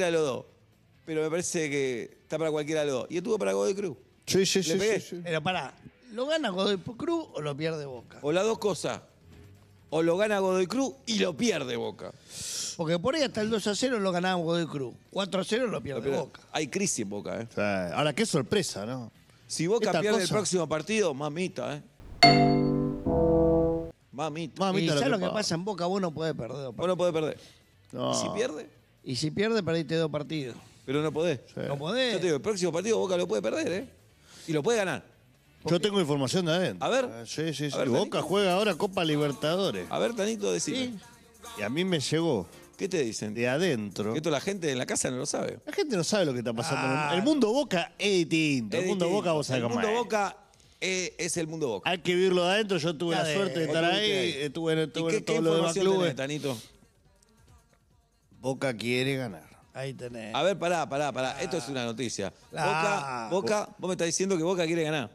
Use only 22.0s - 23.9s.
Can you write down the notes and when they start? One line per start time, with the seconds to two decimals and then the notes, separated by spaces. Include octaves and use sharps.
22.23 D3 G3 B3 F5
23.06 C#2 E3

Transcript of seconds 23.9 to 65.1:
Mamita. Mamita, y lo ¿sabes que lo que pasa. en Boca? Vos no podés perder. Vos no podés perder. No. ¿Y si pierde? Y si pierde, perdiste dos partidos. Pero no podés. Sí. No podés. Yo te digo, el próximo partido Boca lo puede perder, ¿eh? Y lo puede ganar. Yo tengo información de adentro. A ver. Sí, sí, sí. Ver, Boca juega ahora Copa Libertadores. A ver, Tanito, decime. Sí. Y a mí me llegó ¿Qué te dicen? de adentro. Que esto la gente en la casa no lo sabe. La gente no sabe lo que está pasando. Ah. El mundo Boca es distinto. El mundo. Boca vos sabés El cómo mundo es. Boca eh, es el mundo Boca. Hay que vivirlo de adentro. Yo tuve la de- suerte de estar ahí. Estuve en, ¿Y estuve qué, en qué todos los demás información clubes. tenés, Tanito? Boca quiere ganar. Ahí tenés. A ver, pará, pará, pará. Esto es una noticia. Ah. Boca, Boca, vos me estás diciendo que Boca quiere ganar.